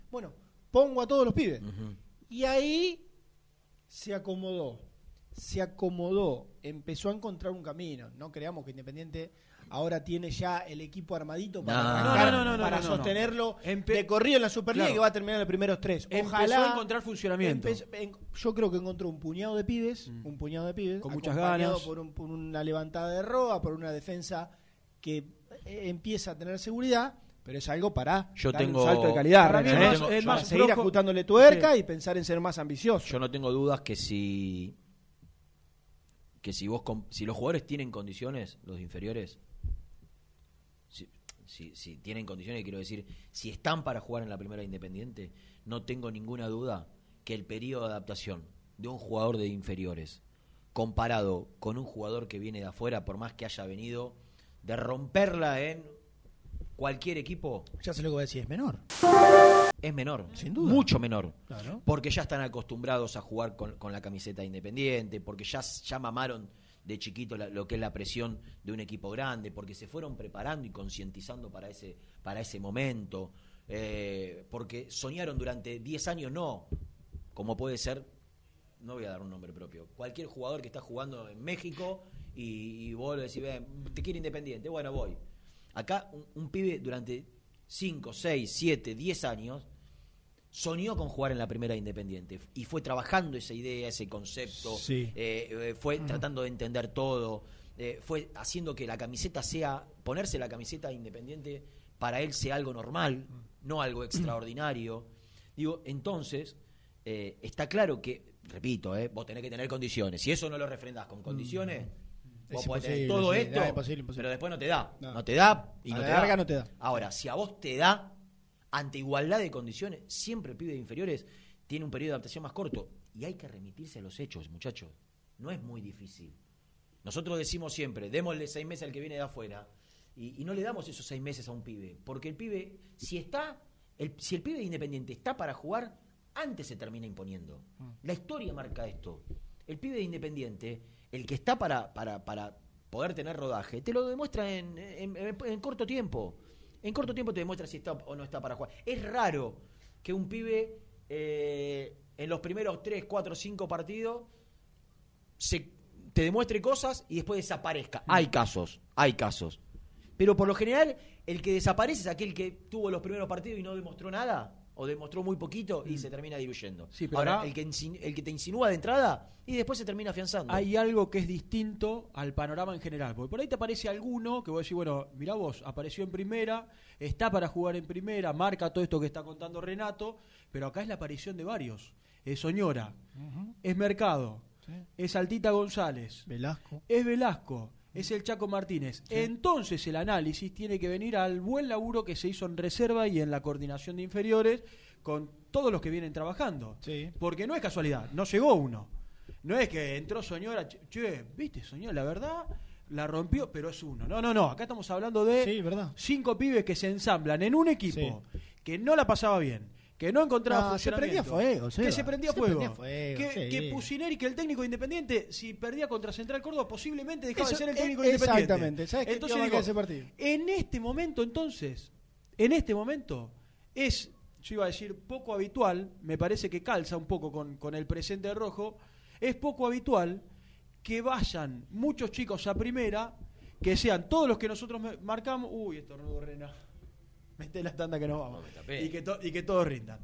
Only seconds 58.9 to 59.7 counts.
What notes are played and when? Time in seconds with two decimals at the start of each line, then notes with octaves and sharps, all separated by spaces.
59.03 F4
59.13 G4
59.23 D5
59.33 D5